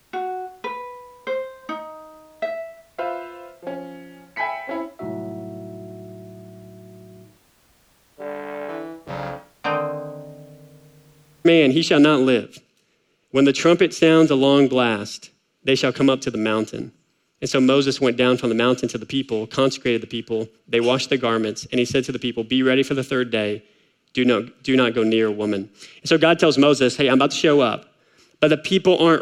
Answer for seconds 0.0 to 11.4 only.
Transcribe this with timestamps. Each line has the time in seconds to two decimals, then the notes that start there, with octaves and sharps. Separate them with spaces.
0.13 F#4
0.64 B4
1.27 C5
1.69 D#4
2.42 E5
2.98 F4 B4 C5 E5 F5
3.62 F3 C#4
4.36 E5 G5 G#5 B5 B6 C#7
4.67 C4 C#4 E4
4.99 C2 A2 F#3 D#4 F#4 E5
8.19 D3 G3
8.68 E3
9.07 B1 F2 C#3 F#3 D4
9.64 D3 D#3 C4 D#4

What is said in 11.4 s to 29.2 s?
man, he shall not live. When the trumpet sounds a long blast, they shall come up to the mountain. And so Moses went down from the mountain to the people, consecrated the people. They washed their garments, and he said to the people, Be ready for the third day. Do not, do not go near a woman. And so God tells Moses, Hey, I'm about to show up, but the people aren't